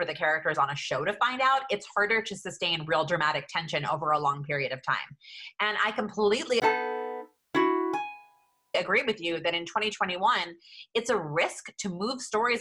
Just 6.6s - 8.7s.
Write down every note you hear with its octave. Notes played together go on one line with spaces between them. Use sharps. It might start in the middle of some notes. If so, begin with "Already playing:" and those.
B3 D#4 A4 A5
E4 F#4
G#5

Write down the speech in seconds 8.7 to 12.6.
agree with you that in 2021, it's a risk to move stories